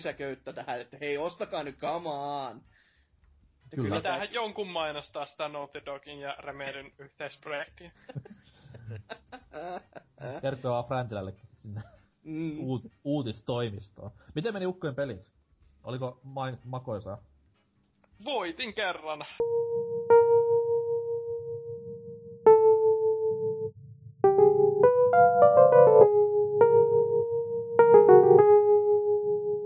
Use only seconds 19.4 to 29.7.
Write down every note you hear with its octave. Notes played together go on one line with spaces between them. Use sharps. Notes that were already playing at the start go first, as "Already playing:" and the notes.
Already playing: A#4
A#4
A4
G4
G#4
B4
F5
D5
C5
B4
A4
G#4
A#4
A#4
G#4
F#4
G4
G#4